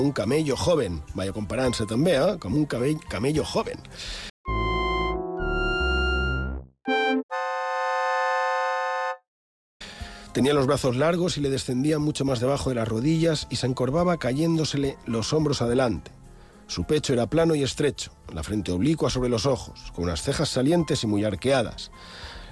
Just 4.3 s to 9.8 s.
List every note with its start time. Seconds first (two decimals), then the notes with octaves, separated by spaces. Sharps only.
4.48 A1 F3 E4 F#4 C6
5.40 D1 F6
5.80 C2
6.88 C4 D4 A4 G5
7.31 C5 F#5 A5 D#6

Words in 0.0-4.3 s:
un camello joven. Vaya comparanza también, ¿eh? como un camello joven.